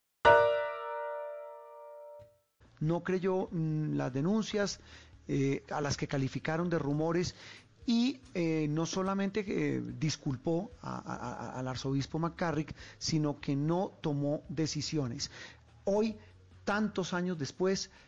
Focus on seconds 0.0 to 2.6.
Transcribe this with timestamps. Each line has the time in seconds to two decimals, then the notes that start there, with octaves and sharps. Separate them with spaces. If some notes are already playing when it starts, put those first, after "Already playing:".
0.25 A#4 D5 E5 A#5 D6 F#6